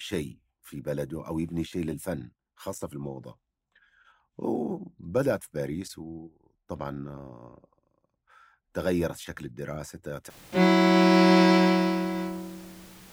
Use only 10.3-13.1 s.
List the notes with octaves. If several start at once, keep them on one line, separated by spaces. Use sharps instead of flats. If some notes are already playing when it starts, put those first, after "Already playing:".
F#3 E4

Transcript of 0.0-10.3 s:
شيء في بلده أو يبني شيء للفن خاصة في الموضة وبدأت في باريس وطبعا تغيرت شكل الدراسة